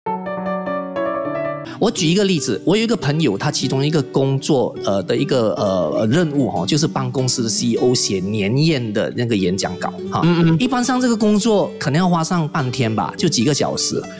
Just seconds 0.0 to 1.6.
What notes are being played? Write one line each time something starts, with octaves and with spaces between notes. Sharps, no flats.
F#3 A4
D5
F#3
D5
C#4 D5
E4 C#5
D5
C#5
D3 D5
E5
D5